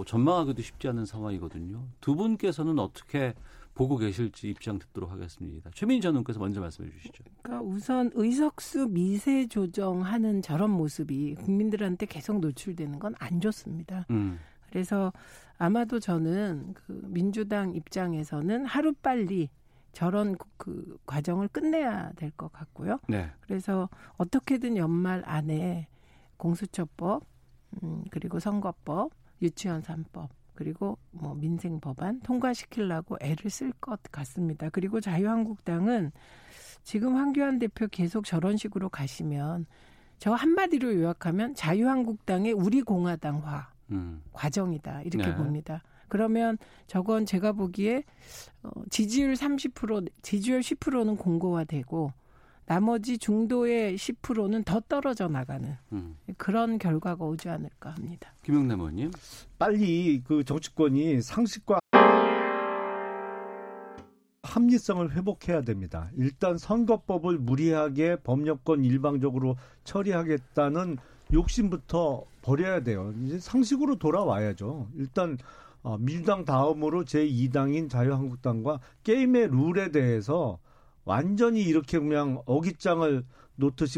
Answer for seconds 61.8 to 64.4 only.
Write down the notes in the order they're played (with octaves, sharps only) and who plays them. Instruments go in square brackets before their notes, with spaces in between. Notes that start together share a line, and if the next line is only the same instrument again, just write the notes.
[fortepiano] G3 A3 A#3 C4 G#4